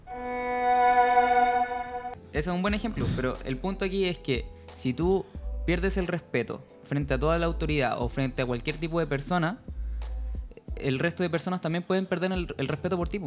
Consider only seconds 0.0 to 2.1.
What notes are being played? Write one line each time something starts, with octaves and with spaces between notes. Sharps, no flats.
B3 F#5